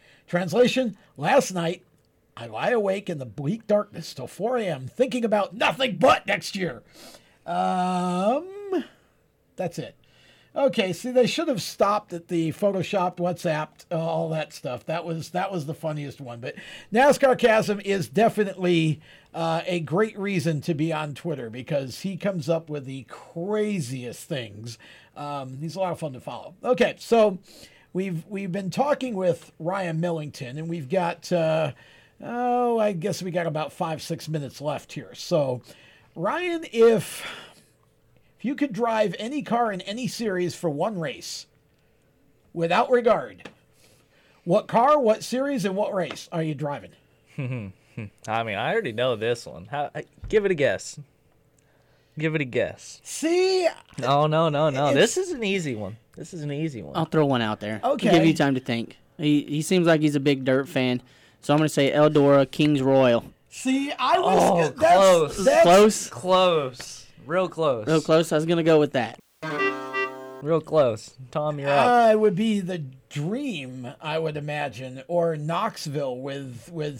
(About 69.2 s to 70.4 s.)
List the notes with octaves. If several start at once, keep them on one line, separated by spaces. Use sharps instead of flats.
D#3
D3
C3 G4
G4